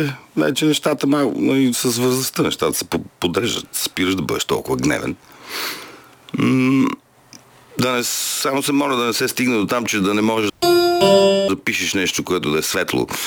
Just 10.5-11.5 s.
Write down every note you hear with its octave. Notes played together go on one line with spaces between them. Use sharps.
F4
G3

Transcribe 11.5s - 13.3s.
да пишеш нещо, което да е светло.